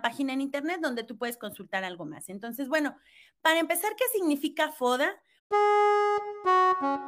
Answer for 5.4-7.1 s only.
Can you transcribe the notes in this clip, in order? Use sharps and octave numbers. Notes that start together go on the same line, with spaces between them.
G#4
F#4
C#4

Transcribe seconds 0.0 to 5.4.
página en Internet donde tú puedes consultar algo más. Entonces, bueno, para empezar, ¿qué significa FODA?